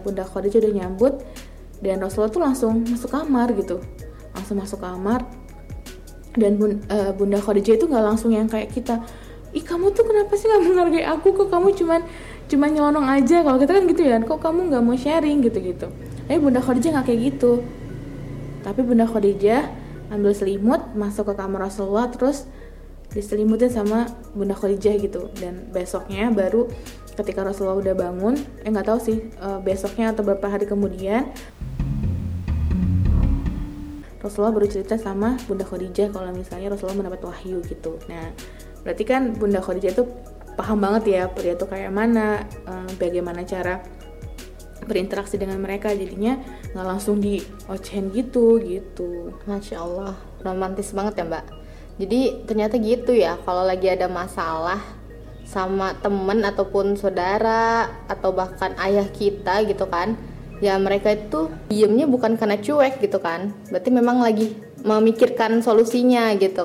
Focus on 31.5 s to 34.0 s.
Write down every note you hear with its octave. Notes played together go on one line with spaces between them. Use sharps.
C3
C#2
F2
D#2
F#3
F#2
D1
C#4
D4